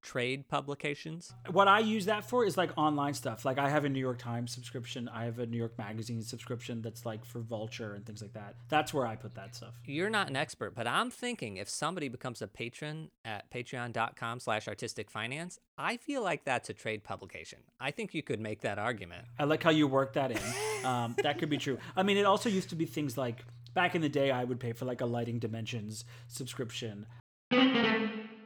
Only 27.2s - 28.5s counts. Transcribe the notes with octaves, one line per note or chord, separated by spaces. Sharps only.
B3
C4
A#3
A3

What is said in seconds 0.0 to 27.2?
trade publications. what I use that for is like online stuff. Like I have a New York Times subscription. I have a New York Magazine subscription that's like for Vulture and things like that. That's where I put that stuff. You're not an expert, but I'm thinking if somebody becomes a patron at patreon.com slash artistic finance, I feel like that's a trade publication. I think you could make that argument. I like how you work that in. Um, that could be true. I mean, it also used to be things like back in the day, I would pay for like a Lighting Dimensions subscription.